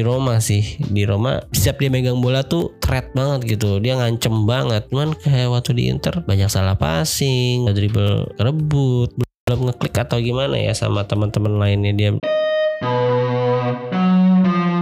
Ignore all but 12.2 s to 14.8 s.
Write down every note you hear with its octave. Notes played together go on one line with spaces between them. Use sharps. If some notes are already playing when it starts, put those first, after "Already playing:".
D#5
B2
F#3
F3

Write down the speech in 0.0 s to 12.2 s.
Roma sih. Di Roma setiap dia megang bola tuh threat banget gitu. Dia ngancem banget. Cuman kayak waktu di Inter banyak salah passing dribble kerebut belum ngeklik atau gimana ya sama teman-teman lainnya. Dia